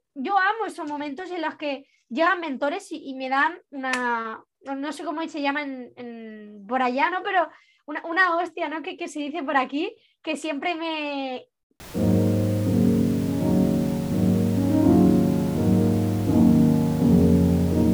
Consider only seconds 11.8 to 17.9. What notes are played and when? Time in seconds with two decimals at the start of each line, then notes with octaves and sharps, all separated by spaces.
11.94 G#2 F#3 A#3 C5
12.66 D#2 C#3 F#3 A#3
13.27 C#4
13.39 D#2 C#3 F#3 D#4
14.11 G#2 F#3 A#3
14.56 C#4
14.70 D#4
14.82 D#2 C#3 F#3 F4
15.55 G#2 F#3 A#3
16.26 D#2 D#3 F#3 A#3 C#4
17.00 F2 C#3 F#3 A#3
17.71 A#2 F#3 A#3 D#4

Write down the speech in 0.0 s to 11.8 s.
yo amo esos momentos en los que llegan mentores y, me dan una, no sé cómo se llama en, por allá, ¿no? Pero una, una hostia, ¿no? Que, que, se dice por aquí, que siempre me,